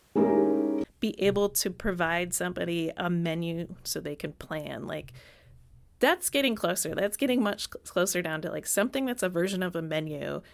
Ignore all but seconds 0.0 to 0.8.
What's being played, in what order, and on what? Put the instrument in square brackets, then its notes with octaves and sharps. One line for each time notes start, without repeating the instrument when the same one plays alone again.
[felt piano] G#3 C#4 D#4 E4 G4 A#4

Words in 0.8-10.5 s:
be able to provide somebody a menu so they can plan. Like that's getting closer. That's getting much cl- closer down to like something that's a version of a menu